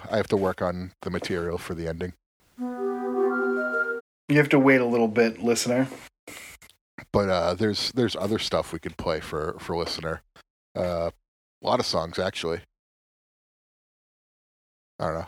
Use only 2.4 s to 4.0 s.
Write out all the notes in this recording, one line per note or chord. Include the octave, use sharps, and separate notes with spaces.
B3
G4
F4 G4 C#6
F6
D#5
A#4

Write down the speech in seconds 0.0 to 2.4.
I have to work on the material for the ending.